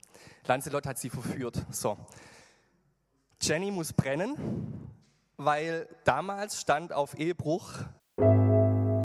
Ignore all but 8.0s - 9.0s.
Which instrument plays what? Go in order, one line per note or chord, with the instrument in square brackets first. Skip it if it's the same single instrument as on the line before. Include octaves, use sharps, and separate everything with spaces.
[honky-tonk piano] G#1 G#4 E5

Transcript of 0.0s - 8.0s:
Lancelot hat sie verführt. So. Jenny muss brennen, weil damals stand auf Ehebruch